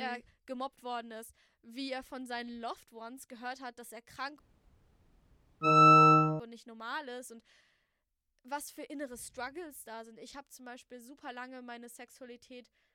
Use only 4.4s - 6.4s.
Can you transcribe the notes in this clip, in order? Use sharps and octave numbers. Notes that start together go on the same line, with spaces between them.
D#3 E6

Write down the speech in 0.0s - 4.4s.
er gemobbt worden ist, wie er von seinen Loved Ones gehört hat, dass er krank